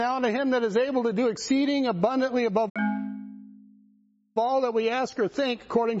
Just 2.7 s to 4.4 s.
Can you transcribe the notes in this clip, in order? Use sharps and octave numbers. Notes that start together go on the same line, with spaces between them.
G#3 C4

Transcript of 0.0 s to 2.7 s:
"Now unto him that is able to do exceeding abundantly above